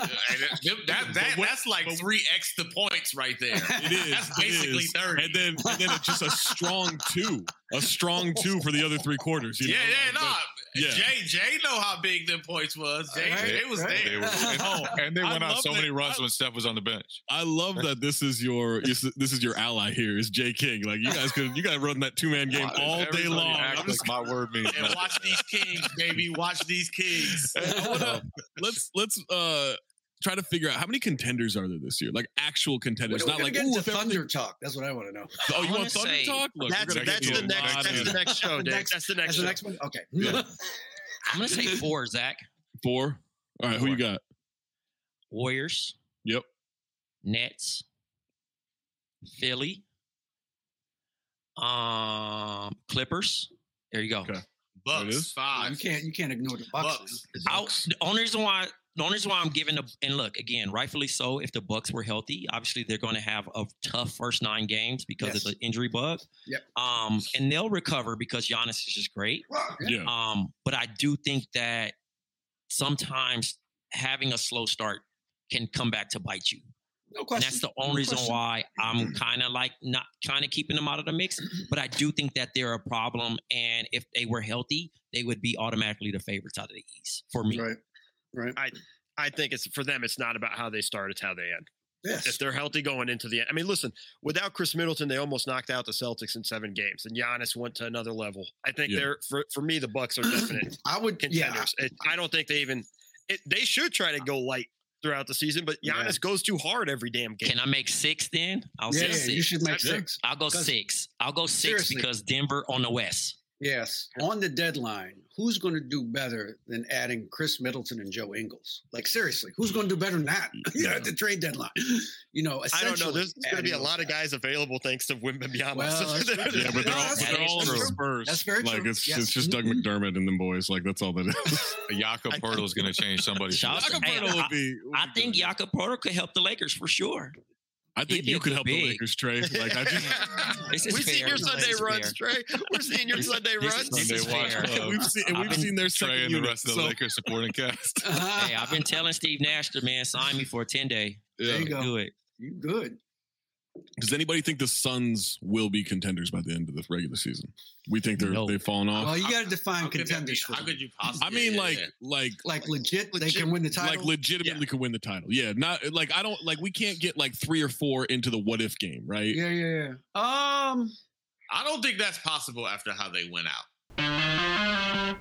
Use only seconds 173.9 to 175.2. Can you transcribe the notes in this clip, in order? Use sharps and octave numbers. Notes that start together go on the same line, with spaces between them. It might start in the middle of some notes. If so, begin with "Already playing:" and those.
D3
D#3
F3
G#3
G3
G3